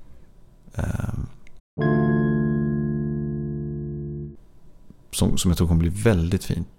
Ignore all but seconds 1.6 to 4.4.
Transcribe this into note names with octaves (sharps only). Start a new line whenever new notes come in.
A1 D2 D3 A3 F4 G#6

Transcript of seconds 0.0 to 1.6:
eh,